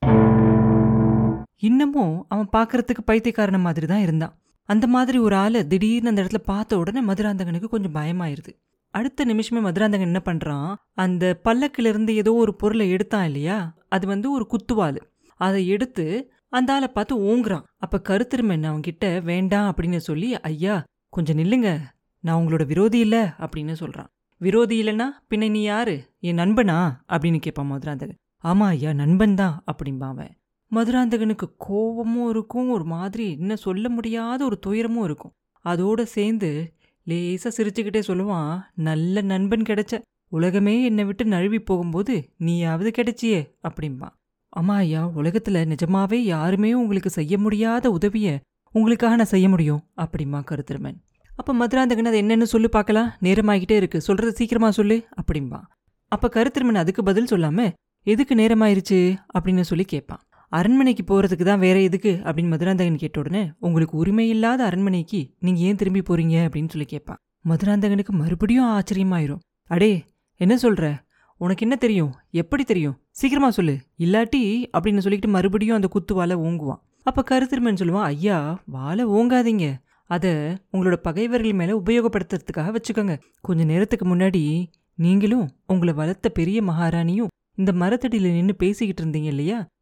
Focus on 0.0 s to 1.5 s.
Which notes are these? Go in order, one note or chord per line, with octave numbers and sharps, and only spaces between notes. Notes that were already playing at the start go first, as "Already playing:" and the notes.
C2 A2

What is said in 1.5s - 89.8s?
இன்னமும் அவன் பார்க்கறதுக்கு பைத்தியக்காரன மாதிரி தான் இருந்தான். அந்த மாதிரி ஒரு ஆளை திடீர்னு அந்த இடத்துல பார்த்த உடனே மதுராந்தகனுக்கு கொஞ்சம் பயமாயிருது. அடுத்த நிமிஷமே மதுராந்தகன் என்ன பண்ணுறான் அந்த பல்லக்கிலிருந்து ஏதோ ஒரு பொருளை எடுத்தான் இல்லையா? அது வந்து ஒரு குத்துவாள். அதை எடுத்து அந்த ஆளை பார்த்து ஓங்குறான். அப்போ கருத்திருமன் அவன்கிட்ட? வேண்டாம் அப்படின்னு சொல்லி ஐயா கொஞ்சம் நில்லுங்க. நான் உங்களோட விரோதி இல்லை அப்படின்னு சொல்கிறான் விரோதி இல்லைன்னா பின்ன நீ யாரு? என் நண்பனா? அப்படின்னு கேட்பான் மதுராந்தகன். ஆமா ஐயா நண்பன் தான் அப்படிம்பான் அவன். மதுராந்தகனுக்கு கோபமும் இருக்கும் ஒரு மாதிரி என்ன சொல்ல முடியாத ஒரு துயரமும் இருக்கும். அதோட சேர்ந்து லேசா சிரிச்சுக்கிட்டே சொல்லுவான் நல்ல நண்பன் கிடைச்ச உலகமே என்னை விட்டு நழுவி போகும்போது நீயாவது கிடைச்சியே அப்படிம்பான் அம்மா ஐயா உலகத்துல நிஜமாவே யாருமே உங்களுக்கு செய்ய முடியாத உதவியை உங்களுக்காக நான் செய்ய முடியும் அப்படிம்மா கருத்திருமன். அப்போ மதுராந்தகன் அது என்னென்னு சொல்லி பார்க்கலாம் நேரமாகிட்டே இருக்கு சொல்றது சீக்கிரமா சொல்லு அப்படிம்பா. அப்போ கருத்திருமன் அதுக்கு பதில் சொல்லாமல் எதுக்கு நேரமாயிருச்சு? அப்படின்னு சொல்லி கேட்பான். அரண்மனைக்கு போறதுக்கு தான் வேற எதுக்கு? அப்படின்னு மதுராந்தகன் கேட்ட உடனே உங்களுக்கு உரிமை இல்லாத அரண்மனைக்கு நீங்க ஏன் திரும்பி போறீங்க? அப்படின்னு சொல்லி கேட்பான். மதுராந்தகனுக்கு மறுபடியும் ஆச்சரியமாயிரும். அடே என்ன சொல்ற? உனக்கு என்ன தெரியும்? எப்படி தெரியும்? சீக்கிரமா சொல்லு. இல்லாட்டி அப்படின்னு சொல்லிக்கிட்டு மறுபடியும் அந்த குத்து வாழை ஓங்குவான். அப்ப கருத்திருமன் சொல்லுவான் ஐயா வாழை ஓங்காதீங்க. அதை உங்களோட பகைவர்கள் மேல உபயோகப்படுத்துறதுக்காக வச்சுக்கோங்க. கொஞ்ச நேரத்துக்கு முன்னாடி நீங்களும் உங்களை வளர்த்த பெரிய மகாராணியும் இந்த மரத்தடியில் நின்று பேசிக்கிட்டு இருந்தீங்க இல்லையா?